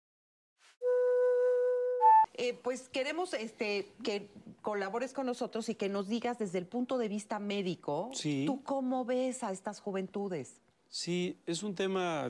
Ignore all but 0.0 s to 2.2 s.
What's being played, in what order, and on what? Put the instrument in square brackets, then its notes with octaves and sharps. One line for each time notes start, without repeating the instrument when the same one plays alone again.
[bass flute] B4
[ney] A5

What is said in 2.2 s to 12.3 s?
eh, pues queremos este, que colabores con nosotros y que nos digas desde el punto de vista médico, ¿tú cómo ves a estas juventudes? Sí, es un tema